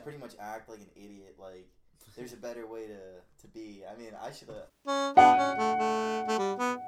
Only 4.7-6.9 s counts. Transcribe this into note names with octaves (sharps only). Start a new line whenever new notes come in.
C#4
B3 D4 F#5
C#4
A3
A3
A3
G3
B3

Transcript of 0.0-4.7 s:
pretty much act like an idiot like there's a better way to to be. I mean, I should have.